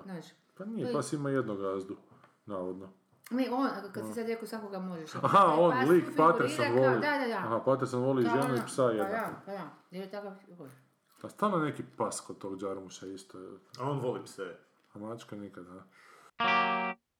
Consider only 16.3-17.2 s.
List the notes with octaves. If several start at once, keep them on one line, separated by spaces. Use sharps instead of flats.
F#3 A#3 G4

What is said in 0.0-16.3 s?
znaš. Pa nije, je- pas ima jednog gazdu, navodno. Ne, on, kad si sad rekao svakoga možeš. Aha, Taj on, pas lik, Patterson voli. Da, da, da. Aha, Patterson voli ženu i psa Pa jednako. da, pa da. Jer je takav... oj. Pa stvarno neki pas kod tog Džarmuša isto. A on voli pse. A mačka nikad, a?